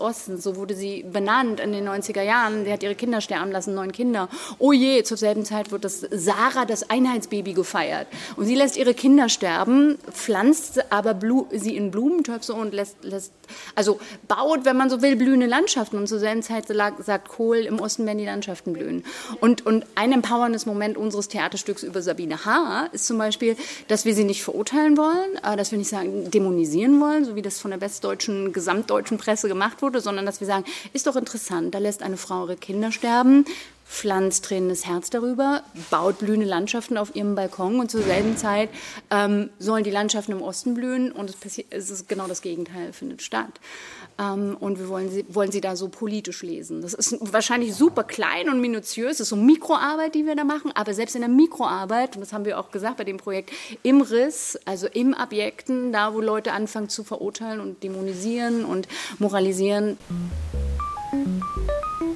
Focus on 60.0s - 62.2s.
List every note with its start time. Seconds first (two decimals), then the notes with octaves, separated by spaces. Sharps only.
60.10 F3
60.32 D#2
60.54 C#2
60.80 D6
60.97 G#5
61.13 C#4
61.26 F#3
61.42 D6
61.57 G#1
61.69 D5
61.83 D#6
62.01 E4